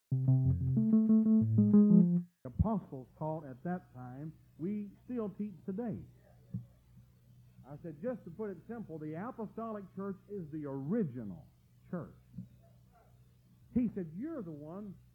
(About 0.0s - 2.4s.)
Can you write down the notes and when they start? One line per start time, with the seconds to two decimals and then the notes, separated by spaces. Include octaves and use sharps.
0.12 C3
0.28 C3
0.45 F2
0.60 C3
0.77 A3
0.93 A3
1.09 A3
1.25 A3
1.41 A2
1.58 G#3
1.74 G#3
1.90 F3